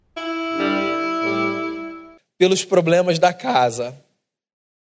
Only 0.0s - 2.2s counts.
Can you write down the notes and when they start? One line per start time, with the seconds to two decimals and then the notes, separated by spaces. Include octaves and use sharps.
0.18 E4
0.52 G2 D3 G3
1.21 A2 G3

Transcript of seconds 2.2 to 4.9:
pelos problemas da casa.